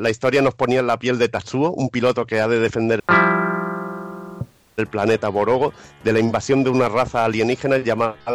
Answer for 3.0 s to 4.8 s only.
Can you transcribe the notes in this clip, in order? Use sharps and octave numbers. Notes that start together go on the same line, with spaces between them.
F3 G3 E4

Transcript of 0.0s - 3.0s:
La historia nos ponía en la piel de Tatsuo, un piloto que ha de defender